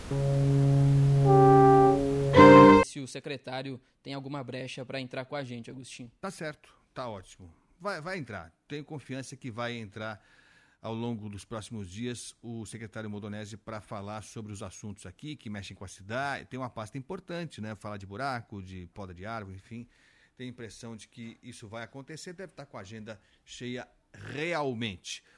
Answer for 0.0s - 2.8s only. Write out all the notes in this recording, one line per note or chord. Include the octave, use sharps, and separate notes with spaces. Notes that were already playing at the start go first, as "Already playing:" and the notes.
C#3
G4
G2 A#4 C5